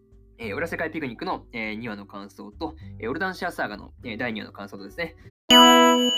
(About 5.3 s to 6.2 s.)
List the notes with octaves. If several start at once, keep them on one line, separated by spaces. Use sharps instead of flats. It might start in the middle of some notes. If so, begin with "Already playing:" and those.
B3 E4 F#7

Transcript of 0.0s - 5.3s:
えー、裏世界ピクニックの、えー、2話の感想と、えー、オルダンシアサーガの、えー、第2話の感想とですね、